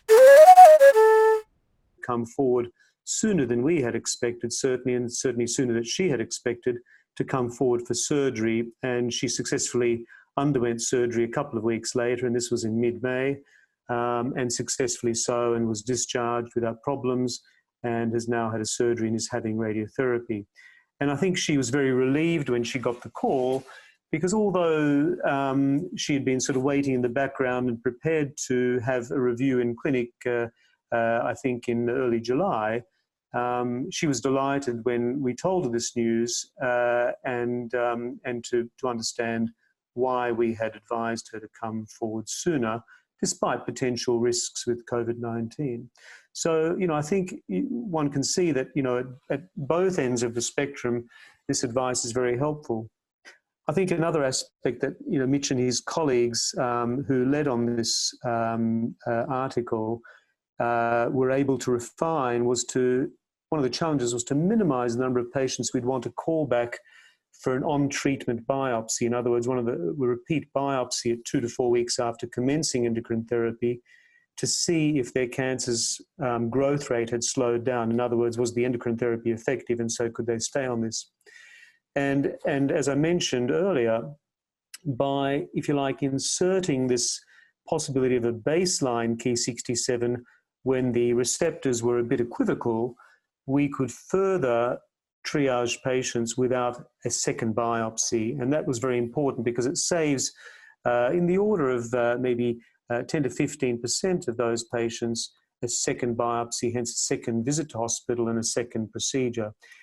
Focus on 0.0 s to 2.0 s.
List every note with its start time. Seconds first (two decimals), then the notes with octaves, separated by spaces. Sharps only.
0.09 A4
0.18 C5
0.27 C#5
0.37 D#5
0.46 F#5
0.56 F#5
0.65 D#5
0.80 C#5
0.94 A4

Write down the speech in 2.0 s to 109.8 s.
come forward sooner than we had expected, certainly, and certainly sooner than she had expected to come forward for surgery. And she successfully underwent surgery a couple of weeks later, and this was in mid May, um, and successfully so, and was discharged without problems and has now had a surgery and is having radiotherapy. And I think she was very relieved when she got the call because although um, she had been sort of waiting in the background and prepared to have a review in clinic, uh, I think in early July, um, she was delighted when we told her this news uh, and, um, and to, to understand why we had advised her to come forward sooner despite potential risks with COVID 19. So, you know, I think one can see that, you know, at, at, both ends of the spectrum, this advice is very helpful. I think another aspect that, you know, Mitch and his colleagues um, who led on this um, uh, article uh, were able to refine was to, one of the challenges was to minimize the number of patients we'd want to call back for an on treatment biopsy. In other words, one of the repeat biopsy at two to four weeks after commencing endocrine therapy to see if their cancer's um, growth rate had slowed down. In other words, was the endocrine therapy effective and so could they stay on this? And, and as I mentioned earlier, by, if you like, inserting this possibility of a baseline Ki67 when the receptors were a bit equivocal, we could further triage patients without a second biopsy. And that was very important because it saves, uh, in the order of uh, maybe uh, 10 to 15% of those patients, a second biopsy, hence a second visit to hospital and a second procedure.